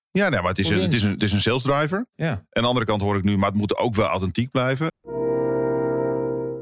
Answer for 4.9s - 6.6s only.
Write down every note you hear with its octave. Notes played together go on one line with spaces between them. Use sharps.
A#1 C3 E4 A#4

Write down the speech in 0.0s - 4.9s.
Ja, nee, maar het is, een, het, is een, het is een sales driver. Ja. En aan de andere kant hoor ik nu, maar het moet ook wel authentiek blijven.